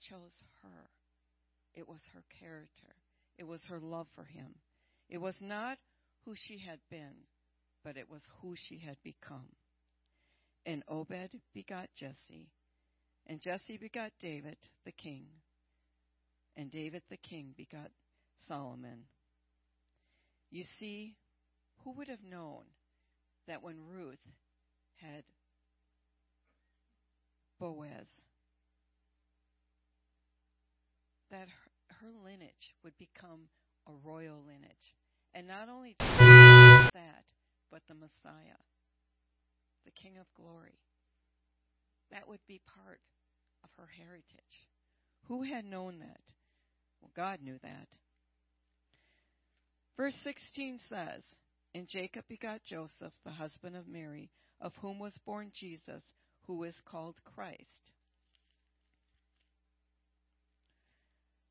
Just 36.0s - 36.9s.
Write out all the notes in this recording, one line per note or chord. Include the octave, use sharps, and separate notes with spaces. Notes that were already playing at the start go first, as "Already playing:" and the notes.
B2 B4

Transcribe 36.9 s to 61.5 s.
that, but the Messiah, the King of glory. That would be part of her heritage. Who had known that? Well, God knew that. Verse 16 says, And Jacob begot Joseph, the husband of Mary, of whom was born Jesus, who is called Christ.